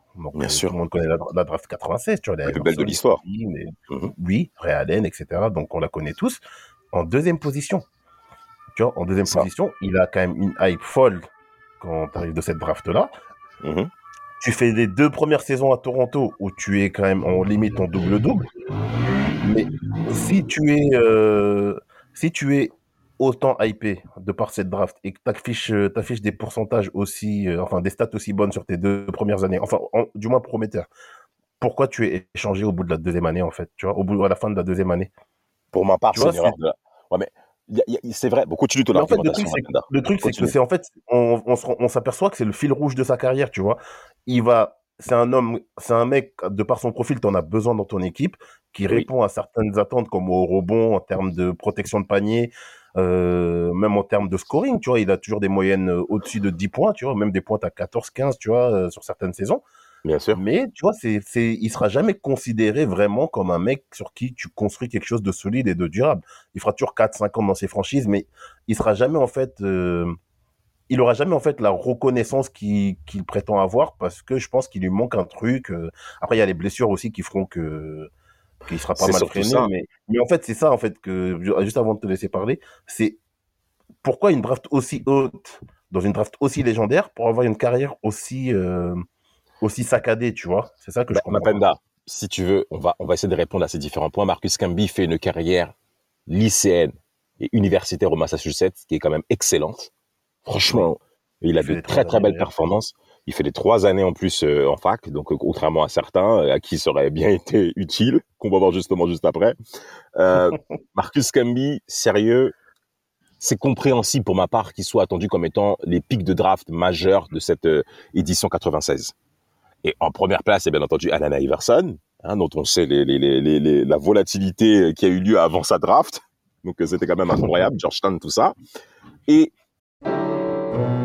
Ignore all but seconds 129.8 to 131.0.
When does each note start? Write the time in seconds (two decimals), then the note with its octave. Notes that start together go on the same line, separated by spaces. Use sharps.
130.05 D3 F#3 C#4 E4 G4
130.72 B2